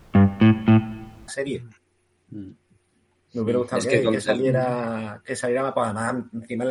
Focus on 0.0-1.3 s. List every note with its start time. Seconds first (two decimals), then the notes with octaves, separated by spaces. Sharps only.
0.15 G2
0.41 A2
0.68 A2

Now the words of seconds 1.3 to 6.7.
serie. Me hubiera gustado Es que, que que con- saliera, que saliera pues, además encima el